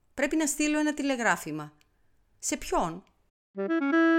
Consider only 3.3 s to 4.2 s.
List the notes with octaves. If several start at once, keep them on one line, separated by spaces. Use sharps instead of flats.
G3
E4
C#4
E4